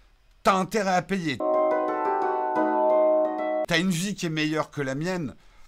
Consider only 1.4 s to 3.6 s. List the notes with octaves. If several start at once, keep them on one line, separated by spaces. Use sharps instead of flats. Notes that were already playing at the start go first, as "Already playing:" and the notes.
Already playing: F#3 C4 D#4
C5
B4
A4
G4
F#4
A3 D#4 B4
C5
D#5
E5